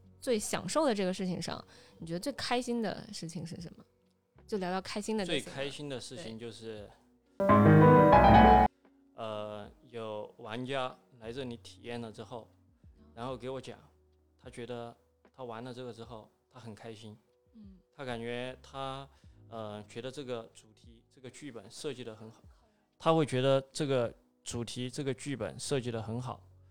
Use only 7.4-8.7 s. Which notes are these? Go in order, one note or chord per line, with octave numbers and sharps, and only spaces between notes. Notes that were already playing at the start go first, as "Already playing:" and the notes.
Already playing: G3
G#2
D#3
B3
G3
B1 G#5
A2 G5
F#5 G#5
A3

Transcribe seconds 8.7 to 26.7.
呃，有玩家来这里体验了之后，然后给我讲，他觉得他玩了这个之后，他很开心，嗯，他感觉他呃觉得这个主题这个剧本设计的很好，他会觉得这个主题这个剧本设计的很好，